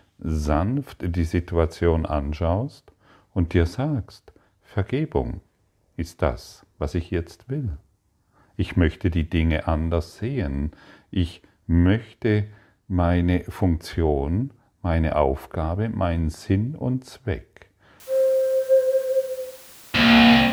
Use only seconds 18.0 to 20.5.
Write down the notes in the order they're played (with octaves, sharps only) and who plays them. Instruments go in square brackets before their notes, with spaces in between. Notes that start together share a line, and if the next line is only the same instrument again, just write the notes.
[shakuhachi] C5
[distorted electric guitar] C2 [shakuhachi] A#3